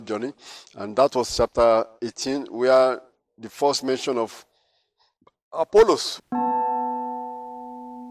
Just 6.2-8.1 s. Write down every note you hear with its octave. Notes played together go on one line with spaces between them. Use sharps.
B3 A5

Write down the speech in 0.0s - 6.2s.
journey. And that was chapter 18, where the first mention of Apollos